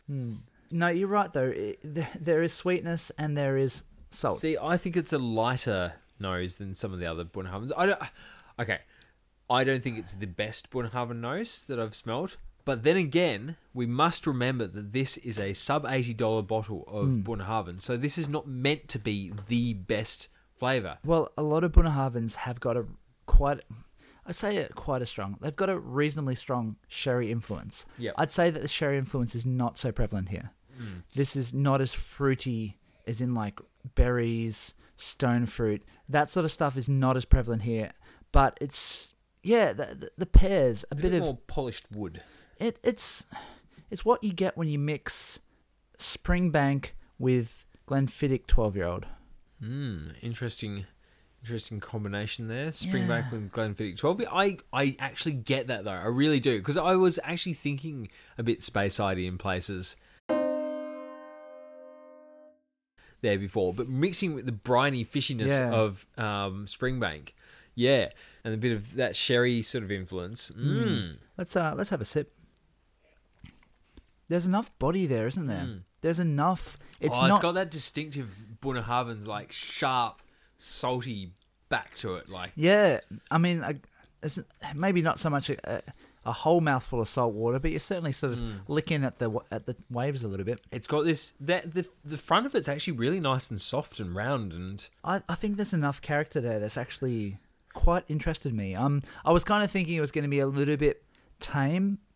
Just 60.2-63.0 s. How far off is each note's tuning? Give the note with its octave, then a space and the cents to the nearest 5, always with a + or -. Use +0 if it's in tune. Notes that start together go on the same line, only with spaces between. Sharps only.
C4 +0 D#4 -35 C5 -15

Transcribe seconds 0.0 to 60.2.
Hmm. No, you're right though. It, there, there is sweetness and there is salt. See, I think it's a lighter nose than some of the other Bunnahabhains. I don't. Okay, I don't think it's the best Bunnahabhain nose that I've smelled. But then again, we must remember that this is a sub eighty dollar bottle of Hmm. Bunnahabhain, so this is not meant to be the best flavor. Well, a lot of Bunnahabhains have got a quite, I'd say a, quite a strong. They've got a reasonably strong sherry influence. Yep. I'd say that the sherry influence is not so prevalent here. This is not as fruity as in like berries, stone fruit. That sort of stuff is not as prevalent here. But it's yeah, the the, the pears, a It's a bit, bit of more polished wood. it. It's it's what you get when you mix Springbank with Glenfiddich twelve year old. Hmm, interesting, interesting combination there. Springbank Yeah. with Glenfiddich 12. I, I actually get that though. I really do because I was actually thinking a bit space in places